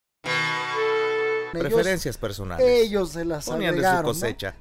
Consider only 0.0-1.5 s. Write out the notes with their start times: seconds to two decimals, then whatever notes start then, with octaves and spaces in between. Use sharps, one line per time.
0.24 B2 D#3
0.73 A4